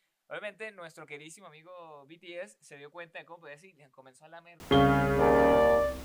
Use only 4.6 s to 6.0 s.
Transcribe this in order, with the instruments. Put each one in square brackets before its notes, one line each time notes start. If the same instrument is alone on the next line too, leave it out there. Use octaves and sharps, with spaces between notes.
[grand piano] C2 C#6 G7 [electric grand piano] C#3 [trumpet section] F5
[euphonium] D#2 [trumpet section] D5